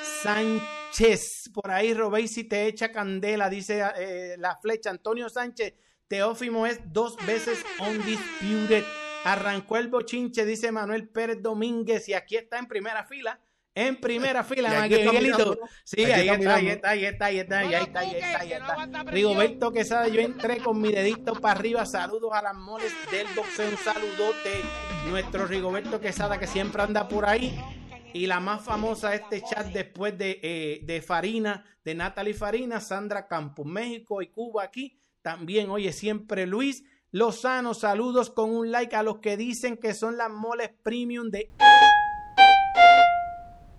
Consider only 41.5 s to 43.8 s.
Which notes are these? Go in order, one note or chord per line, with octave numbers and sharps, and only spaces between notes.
G#5
G5
F5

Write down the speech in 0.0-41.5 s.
Sánchez. Por ahí Robéis si te echa candela, dice eh, la flecha. Antonio Sánchez, Teófimo es dos veces undisputed. Arrancó el bochinche, dice Manuel Pérez Domínguez, y aquí está en primera fila en primera fila, Miguelito. Sí, ahí está, ahí está, ahí está, ahí está, ahí está, ahí está, ahí está. Rigoberto Quesada, yo entré con mi dedito para arriba. Saludos a las moles del boxeo. Un saludote. Nuestro Rigoberto Quesada que siempre anda por ahí. Y la más famosa de este chat después de, eh, de Farina, de Natalie Farina, Sandra Campos, México y Cuba aquí. También, oye, siempre Luis. Lozano, saludos con un like a los que dicen que son las moles premium de